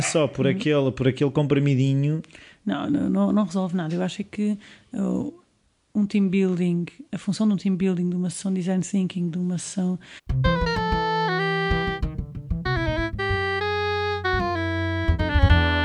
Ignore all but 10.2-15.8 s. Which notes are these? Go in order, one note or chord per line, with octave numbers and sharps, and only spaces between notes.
C3
E3 C5
B4
E3
A#4
F3 A4
E3
F#4
G4
E3
E3
D#3
D3
D3
E3
C3 F#4
B2 E4
A#2 D#4
A2 E4
G#2
G4
F#2
G#4
F#4
G2
F#2 F4
E4
E2
F2 D#4
D4
E2
F2 C#4
E2 D4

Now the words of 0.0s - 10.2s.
só por uhum. aquele, por aquele comprimidinho. Não, não, não resolve nada. Eu acho que. Uh, um team building, a função de um team building, de uma sessão de design thinking, de uma sessão